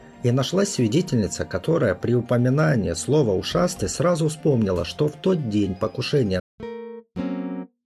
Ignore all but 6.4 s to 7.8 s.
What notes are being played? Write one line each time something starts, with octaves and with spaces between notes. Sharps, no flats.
A3 A#4
F#3 A#3 C4 C#4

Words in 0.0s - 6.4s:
И нашлась свидетельница, которая при упоминании слова «ушастый» сразу вспомнила, что в тот день покушения